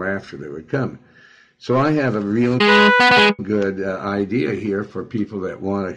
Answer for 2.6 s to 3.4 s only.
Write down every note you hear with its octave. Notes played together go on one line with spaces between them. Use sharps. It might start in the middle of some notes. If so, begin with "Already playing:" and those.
Already playing: G#3
B4
B3
B3
G#3